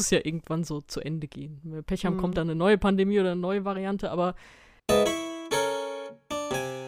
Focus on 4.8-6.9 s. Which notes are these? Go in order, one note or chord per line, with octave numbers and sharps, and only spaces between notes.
G#2 B4 D#5 E5 A5
E4 B5 C#6
C#4 A4 A#4 C#5
D4
C3 G#5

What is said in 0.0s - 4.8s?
es ja irgendwann so zu Ende gehen. Wenn wir Pech haben, mhm. kommt dann eine neue Pandemie oder eine neue Variante, aber